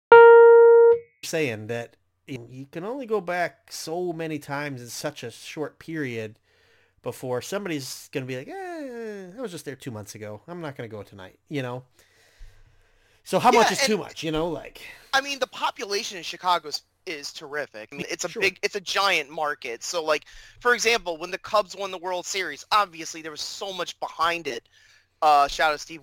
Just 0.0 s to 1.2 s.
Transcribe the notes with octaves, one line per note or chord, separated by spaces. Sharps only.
A#4